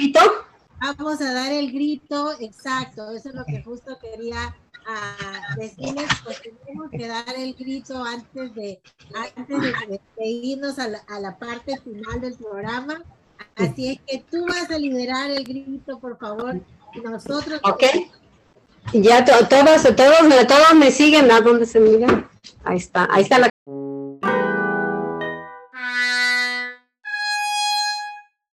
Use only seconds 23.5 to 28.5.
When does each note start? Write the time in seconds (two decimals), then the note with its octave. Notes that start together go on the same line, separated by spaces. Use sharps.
23.67 C#3
24.23 E2 G3 A3 A#4 B4 G5 D6
25.21 D#5
25.75 B3
27.06 G#5